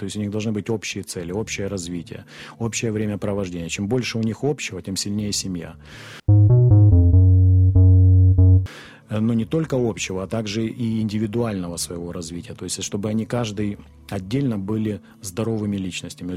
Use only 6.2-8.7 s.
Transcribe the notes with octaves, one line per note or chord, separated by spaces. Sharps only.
G#2
B2
G#2
F2
F#2
F#2
F#2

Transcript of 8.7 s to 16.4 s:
но не только общего, а также и индивидуального своего развития. То есть, чтобы они каждый отдельно были здоровыми личностями.